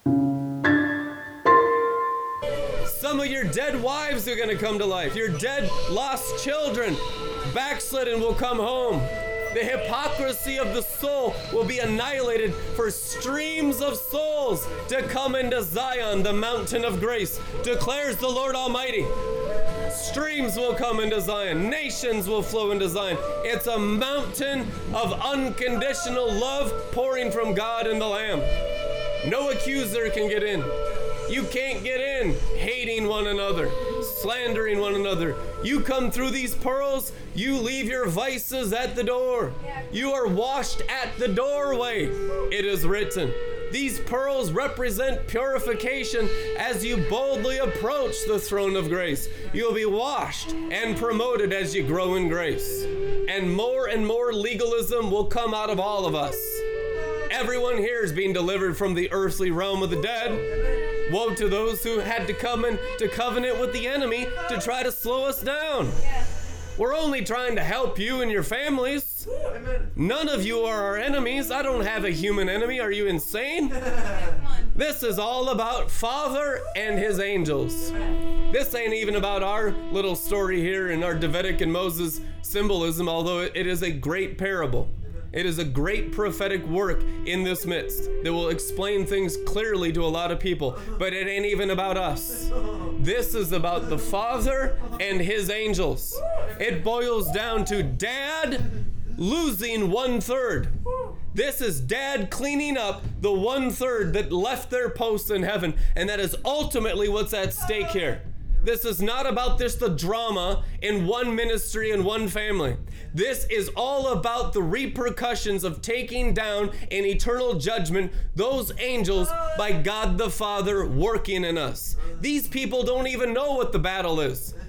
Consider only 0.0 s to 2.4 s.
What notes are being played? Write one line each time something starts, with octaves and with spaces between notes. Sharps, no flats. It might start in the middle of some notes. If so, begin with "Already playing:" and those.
C#3
D4 G#6 A6
A#4 C6 A6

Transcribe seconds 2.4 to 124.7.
Some of your dead wives are going to come to life. Your dead lost children, backslidden, will come home. The hypocrisy of the soul will be annihilated for streams of souls to come into Zion, the mountain of grace, declares the Lord Almighty. Streams will come into Zion, nations will flow into Zion. It's a mountain of unconditional love pouring from God and the Lamb. No accuser can get in. You can't get in hating one another, slandering one another. You come through these pearls, you leave your vices at the door. You are washed at the doorway. It is written. These pearls represent purification as you boldly approach the throne of grace. You'll be washed and promoted as you grow in grace. And more and more legalism will come out of all of us. Everyone here is being delivered from the earthly realm of the dead. Woe to those who had to come into covenant with the enemy to try to slow us down. We're only trying to help you and your families. None of you are our enemies. I don't have a human enemy. Are you insane? This is all about Father and his angels. This ain't even about our little story here in our Davidic and Moses symbolism, although it is a great parable. It is a great prophetic work in this midst that will explain things clearly to a lot of people, but it ain't even about us. This is about the Father and His angels. It boils down to Dad losing one third. This is Dad cleaning up the one third that left their post in heaven, and that is ultimately what's at stake here. This is not about just the drama in one ministry and one family. This is all about the repercussions of taking down in eternal judgment those angels by God the Father working in us. These people don't even know what the battle is.